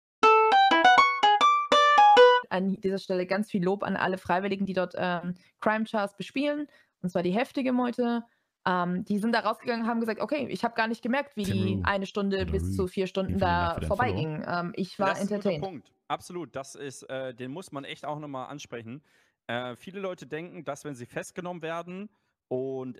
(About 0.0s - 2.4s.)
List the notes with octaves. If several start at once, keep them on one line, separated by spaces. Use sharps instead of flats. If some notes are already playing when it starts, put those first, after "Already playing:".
A4
G5
E4
F#5
C#6
G#4
D6
D5
G#5
B4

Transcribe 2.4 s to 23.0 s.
an dieser Stelle ganz viel Lob an alle Freiwilligen, die dort ähm, Crime Chars bespielen, und zwar die heftige Meute. Ähm, die sind da rausgegangen und haben gesagt, okay, ich habe gar nicht gemerkt, wie die eine Stunde oder bis Rü. zu vier Stunden da vorbeiging. Ähm, ich war das ist ein guter entertained. Punkt. Absolut, das ist, äh, den muss man echt auch nochmal ansprechen. Äh, viele Leute denken, dass wenn sie festgenommen werden und